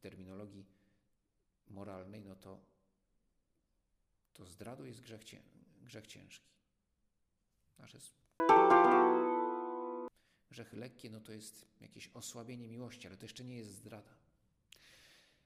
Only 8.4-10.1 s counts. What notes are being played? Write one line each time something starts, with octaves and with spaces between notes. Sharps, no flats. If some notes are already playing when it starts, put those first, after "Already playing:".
Already playing: E4 B4
G4 A4
F#3
F4 G4
B3
F#4